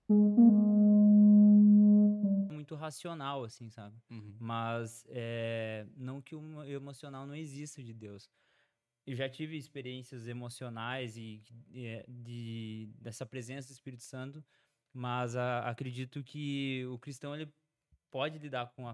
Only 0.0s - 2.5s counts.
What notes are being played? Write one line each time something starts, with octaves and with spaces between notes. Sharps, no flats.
G#3
A#3
G#3
G3